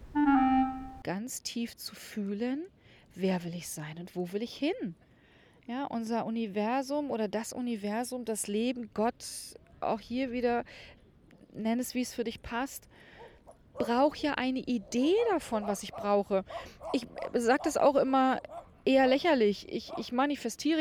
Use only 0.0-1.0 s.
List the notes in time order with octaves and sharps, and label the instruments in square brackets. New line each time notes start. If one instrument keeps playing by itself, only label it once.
[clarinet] D4
C#4
C4